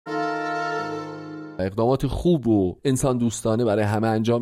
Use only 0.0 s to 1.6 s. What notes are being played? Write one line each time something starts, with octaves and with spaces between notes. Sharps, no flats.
D#3 F4 A4 A#4
G#2